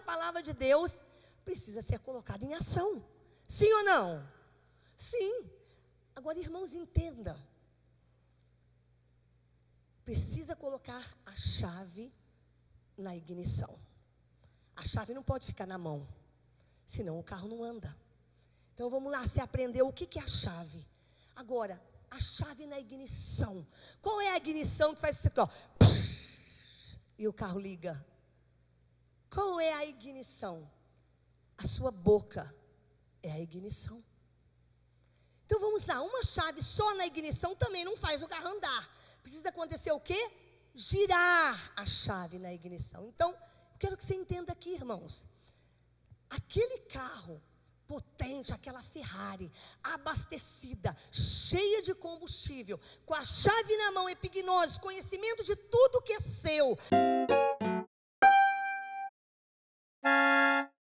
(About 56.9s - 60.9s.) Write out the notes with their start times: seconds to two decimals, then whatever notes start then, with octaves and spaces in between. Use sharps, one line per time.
56.92 C4 E4 G4 F5
57.29 A#4 C#5 G#5
57.61 F#3 A3
58.22 G5
60.05 C#4 F5 G#5 A5